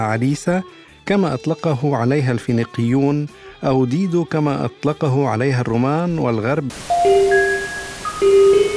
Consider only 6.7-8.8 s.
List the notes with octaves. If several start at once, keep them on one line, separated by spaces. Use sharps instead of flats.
F5
G4
G#6
D#6
G4
G#4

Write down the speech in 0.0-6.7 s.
عليسة كما أطلقه عليها الفينيقيون أو ديدو كما أطلقه عليها الرومان والغرب